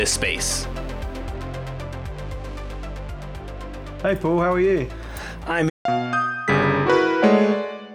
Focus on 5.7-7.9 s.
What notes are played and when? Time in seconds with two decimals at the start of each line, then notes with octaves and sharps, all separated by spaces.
5.85 B2 F5
6.13 D#6 G6
6.48 G1 C#3 G3 G#4 B6
6.85 E4 F#4 A#4 B4
7.22 G#3 A3 C#5 D5 F#5
7.52 D5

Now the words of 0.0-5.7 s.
this space. Hey, Paul, how are you? I'm